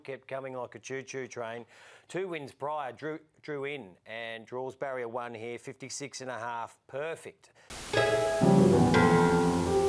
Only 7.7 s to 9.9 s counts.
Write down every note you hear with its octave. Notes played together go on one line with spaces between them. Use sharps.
G#4 E5
C#3 F3 G3
G2 F#3
A1 E2
F2
G4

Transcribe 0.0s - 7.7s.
kept coming like a choo-choo train. Two wins prior, drew, drew in and draws barrier one here, 56 and a half, perfect.